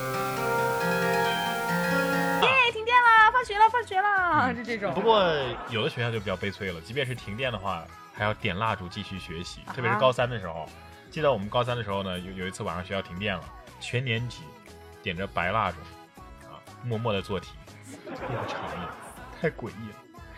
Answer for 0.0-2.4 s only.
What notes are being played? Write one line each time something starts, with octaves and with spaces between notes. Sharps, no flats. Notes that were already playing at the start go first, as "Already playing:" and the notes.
Already playing: C3
G3
A#3
C3
F3 G#5
G#5
A#3 A#5
G#5
A#3 G5
A#3
F3 A#5
G#5
C#4
G#5
F3 A#5